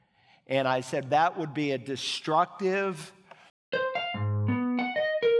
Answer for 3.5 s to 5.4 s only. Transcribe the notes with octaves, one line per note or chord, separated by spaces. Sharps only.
C5
F5
G#2
B3
F#5
D#5
A#4